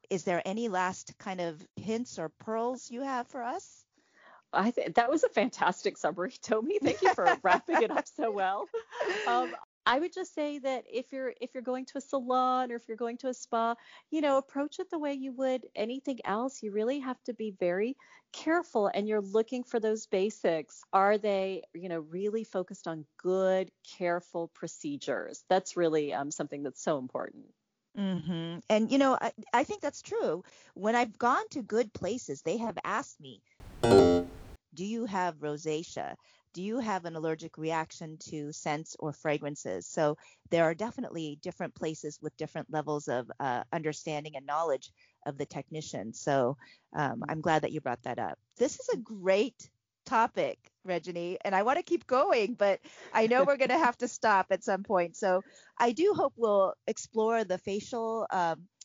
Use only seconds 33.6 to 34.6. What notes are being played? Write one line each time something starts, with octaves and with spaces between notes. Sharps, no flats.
A#2
G2
F2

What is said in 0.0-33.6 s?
Is there any last kind of hints or pearls you have for us? I th- that was a fantastic summary, Tomi. Thank you for wrapping it up so well. Um, I would just say that if you're if you're going to a salon or if you're going to a spa, you know, approach it the way you would anything else. You really have to be very careful and you're looking for those basics. Are they, you know, really focused on good, careful procedures? That's really um, something that's so important. Mm-hmm. And you know, I, I think that's true. When I've gone to good places, they have asked me,